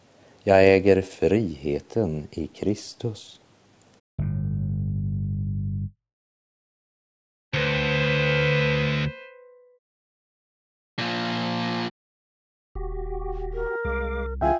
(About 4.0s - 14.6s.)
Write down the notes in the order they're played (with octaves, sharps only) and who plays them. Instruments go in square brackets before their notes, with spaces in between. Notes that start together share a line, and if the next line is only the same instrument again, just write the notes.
[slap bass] G1 A2
[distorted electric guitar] D2 [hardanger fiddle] B4 C5
[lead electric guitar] A#2 F3
[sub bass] D#1 [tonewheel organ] F#4 G4
[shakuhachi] A#4
[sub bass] C2 [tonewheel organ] G#3 F5 D6
[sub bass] C2 [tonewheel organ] C#3 E3 G#3 [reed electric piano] F4 E5 G5 [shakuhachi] G#5